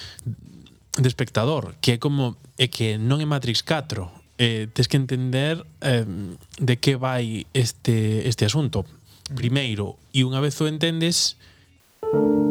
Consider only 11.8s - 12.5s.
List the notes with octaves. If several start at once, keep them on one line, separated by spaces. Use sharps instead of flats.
A4
D3 A3 D4 A#4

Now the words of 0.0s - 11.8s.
de espectador, que é como é que non é Matrix 4. Eh, tes que entender eh, de que vai este este asunto. Mm. Primeiro, e unha vez o entendes,